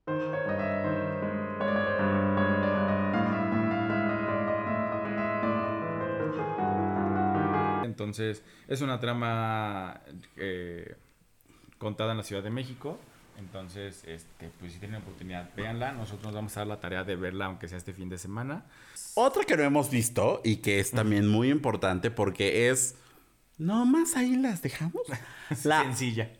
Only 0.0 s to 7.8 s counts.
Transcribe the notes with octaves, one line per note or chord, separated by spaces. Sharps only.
D#3 C5
C#5
G2 D#5
E5
D#3 C5
G#3
G#3 C#5
D5
C#5
C5
G2
C#5
G#3 C#5
D5
G2
D#5
A2 F5
E5
A2 E5
F5
G#3 E5
D#5
G#3 D5
D#5
A2 E5
D#5
G#3
E5
A2 D5
E5
D#5
E3 E5
C5
D#3 A#4
G#4
G2 F#4
E4
G2 F4
F#4
D#3 G4
G#4